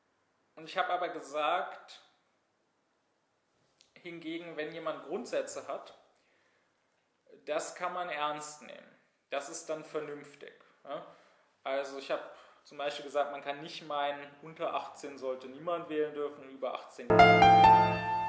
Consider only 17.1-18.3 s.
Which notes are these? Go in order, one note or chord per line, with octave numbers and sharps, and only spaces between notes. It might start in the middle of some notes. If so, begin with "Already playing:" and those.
Already playing: A2 F3 A3 D#4
F5
G5
A5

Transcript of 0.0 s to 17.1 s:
und ich habe aber gesagt, hingegen, wenn jemand Grundsätze hat, das kann man ernst nehmen. Das ist dann vernünftig. Also ich habe zum Beispiel gesagt, man kann nicht meinen, unter 18 sollte niemand wählen dürfen, über 18